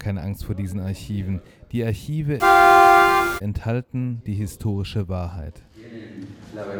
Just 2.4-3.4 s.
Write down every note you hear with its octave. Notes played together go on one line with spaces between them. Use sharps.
F4 G4 F5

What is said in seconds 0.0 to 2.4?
keine Angst vor diesen Archiven. Die Archive